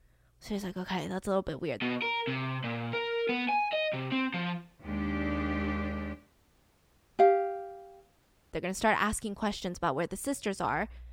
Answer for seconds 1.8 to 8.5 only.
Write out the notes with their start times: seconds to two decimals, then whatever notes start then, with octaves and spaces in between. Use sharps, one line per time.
1.82 B2
2.02 A#4
2.27 C3
2.64 A#2
2.93 A#4
3.29 B3
3.48 G#5
3.73 D#5
3.93 C3
4.12 C4
4.34 F3
4.83 D#2 G#3 D4 G4
7.19 G4 F5